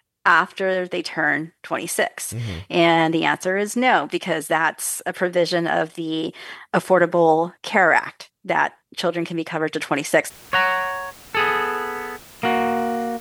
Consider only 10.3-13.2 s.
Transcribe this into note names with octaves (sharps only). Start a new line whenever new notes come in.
C#5 F#5 A#5
B3 G#4 A4
A#3 F#4